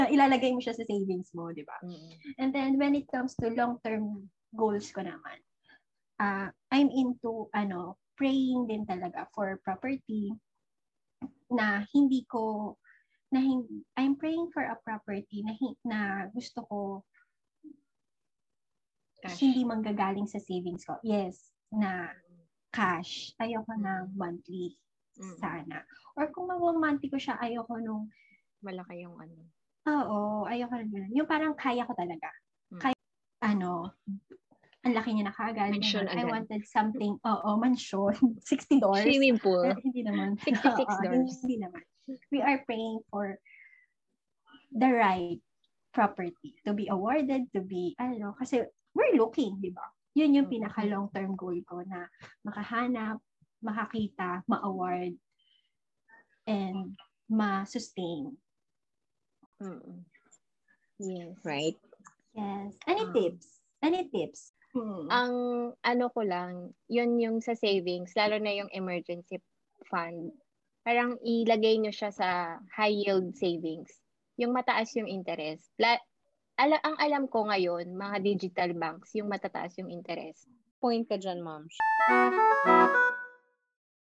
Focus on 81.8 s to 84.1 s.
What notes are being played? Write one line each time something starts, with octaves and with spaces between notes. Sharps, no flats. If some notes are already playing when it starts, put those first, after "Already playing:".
Already playing: A5
E5
B3 F#4 F#5
F#4
A4
C#5
F#3 B3 E4 E5
C#5
B4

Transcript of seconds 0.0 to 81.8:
Na ilalagay mo siya sa savings mo, di ba? Mm. And then when it comes to long-term goals ko naman, uh, I'm into ano, praying din talaga for property na hindi ko na hindi, I'm praying for a property na na gusto ko Cash. hindi manggagaling sa savings ko. Yes, na cash. Ayoko na monthly Mm. sana. Or kung mag-monthly ko siya, ayoko nung Malaki yung ano. Oo, ayoko na ganun. Yung parang kaya ko talaga. Mm. Kaya, ano, ang laki niya na kagad. Mansion. I wanted something, oo, mansion. 60 dollars. Swimming pool. Eh, hindi naman. 66 Oo, dollars. Hindi naman. We are praying for the right property to be awarded, to be, ano, kasi we're looking, di ba? Yun yung Mm. pinaka long-term goal ko na makahanap, makakita, ma-award, and ma-sustain. Mm. Yes. Right? Yes. Any Ah. tips? Any tips? Hmm. Ang ano ko lang, yun yung sa savings, lalo na yung emergency fund. Parang ilagay nyo siya sa high yield savings. Yung mataas yung interest. La, ala, ang alam ko ngayon, mga digital banks, yung matataas yung interest. Point ka dyan, ma'am.